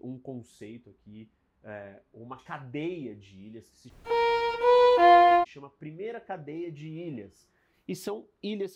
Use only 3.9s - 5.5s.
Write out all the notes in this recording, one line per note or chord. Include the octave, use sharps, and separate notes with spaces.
A#4
B4
F4